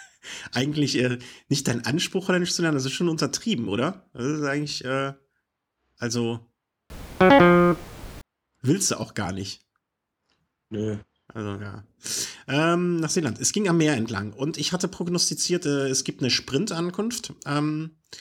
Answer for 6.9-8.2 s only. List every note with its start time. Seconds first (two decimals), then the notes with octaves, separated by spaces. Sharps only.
7.21 F#3
7.30 C#4
7.40 F3